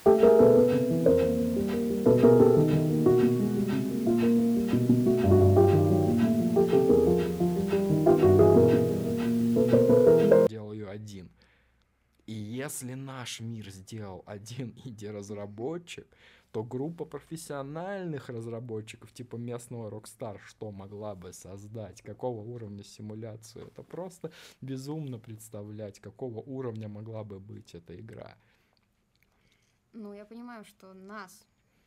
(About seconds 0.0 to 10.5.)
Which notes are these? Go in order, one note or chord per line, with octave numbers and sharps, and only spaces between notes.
A3 G4 A4
A3 G#4 A#4
B2 A4 B4
B3
C3
E3
F2 A#4 C5
A#3
A#3
G3
A#3
G3
B2 A4 B4
B2 G#4 A#4
B2 G4 A4
D#3
D#3
A#3
B2 F#4
B2
G#3
G3
C3
A#3
A#2 F4
A#3
A#3
G3
B2
B2
A3 F#4
G2
F#4
G2
F#3 F4 G4
D#3
F#3
A#2
A3
F3
F3 G4 A4
C3 G4 A4
E2 G#4 A#4
F3
F3
F3
G3
G3
D#3
B3 F4 G4
G2 F#4
E3 F#4 G#4
B2 G#4 A#4
B2
G3
A#3
A#2
A#2
B2 A4 B4
B2 A#4 C5
B2 A4 B4
E3 G#4 A#4
G#3
A#4 C5